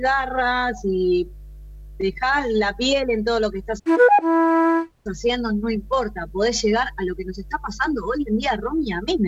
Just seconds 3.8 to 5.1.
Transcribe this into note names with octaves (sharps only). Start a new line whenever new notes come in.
E4
B4
G#5
E4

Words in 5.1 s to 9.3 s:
haciendo, no importa, podés llegar a lo que nos está pasando hoy en día, Romy, a mí, ¿me